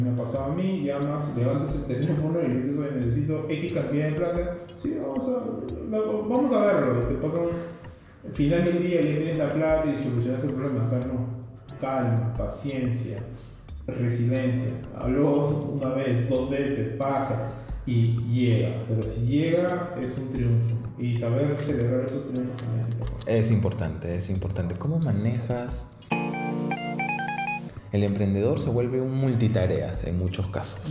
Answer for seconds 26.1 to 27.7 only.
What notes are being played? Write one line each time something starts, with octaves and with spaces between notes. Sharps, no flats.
D3 F3 A#3 G#5
G5
G5
F5
G5
G#5
G5
G#5
G5
G#5